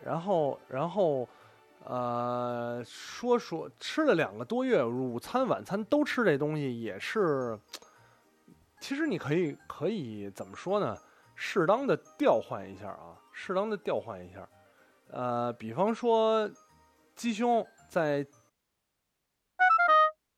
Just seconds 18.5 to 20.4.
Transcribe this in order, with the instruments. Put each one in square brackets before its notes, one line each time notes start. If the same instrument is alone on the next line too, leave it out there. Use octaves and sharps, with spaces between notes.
[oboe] F#5
E6
F5
D#5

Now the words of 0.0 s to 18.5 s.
然后然后呃，说说吃了两个多月，午餐晚餐都吃这东西也是，其实你可以可以怎么说呢？适当的调换一下啊，适当的调换一下，呃，比方说鸡胸，在